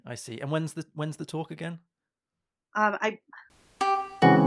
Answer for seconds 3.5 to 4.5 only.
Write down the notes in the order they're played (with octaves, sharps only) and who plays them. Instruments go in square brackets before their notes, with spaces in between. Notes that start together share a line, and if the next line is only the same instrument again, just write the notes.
[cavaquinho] G4
[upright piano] C#3 E3 G#3 C4 [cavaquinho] F#4